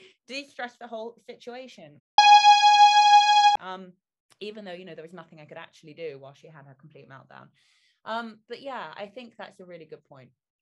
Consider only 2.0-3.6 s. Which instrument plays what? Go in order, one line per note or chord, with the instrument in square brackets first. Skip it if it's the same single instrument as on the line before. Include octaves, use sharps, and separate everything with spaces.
[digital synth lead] G#5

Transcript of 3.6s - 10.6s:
Um, even though you know there was nothing I could actually do while she had her complete meltdown. Um, but yeah, I think that's a really good point.